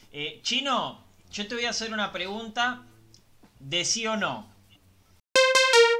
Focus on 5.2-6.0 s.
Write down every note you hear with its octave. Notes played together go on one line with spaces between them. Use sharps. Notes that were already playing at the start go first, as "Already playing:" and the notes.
C5
C5
A#4